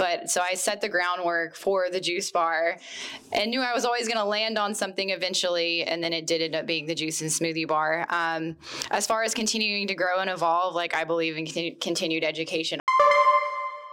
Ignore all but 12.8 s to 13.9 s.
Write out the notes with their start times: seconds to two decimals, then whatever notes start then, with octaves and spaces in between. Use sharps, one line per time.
12.88 C6
12.99 D5
13.11 C6